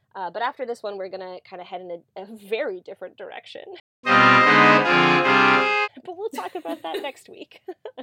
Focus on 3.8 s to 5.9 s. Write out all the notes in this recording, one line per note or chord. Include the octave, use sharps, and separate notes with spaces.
B2 G3 C4 F4 C5 D#5
D3 G#3 B3 D#4
D3 F3 C4 F4 G#4
C3 G3 D4 F4 G#4 C5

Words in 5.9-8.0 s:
but we'll talk about that next week.